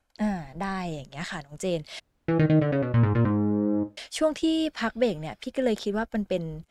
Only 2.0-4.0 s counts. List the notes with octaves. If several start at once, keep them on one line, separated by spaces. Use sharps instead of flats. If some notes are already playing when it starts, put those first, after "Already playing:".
E3
D#3
D#3
D3
C#3
B2
A#2
G#2
A#2
G#2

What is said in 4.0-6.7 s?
ช่วงที่พักเบรกเนี่ย พี่ก็เลยคิดว่ามันเป็น